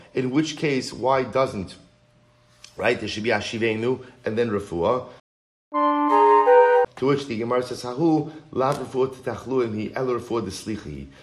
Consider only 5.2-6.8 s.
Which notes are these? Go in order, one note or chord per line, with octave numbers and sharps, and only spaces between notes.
D4 C6
G#4 A#5
B4 G5 A#5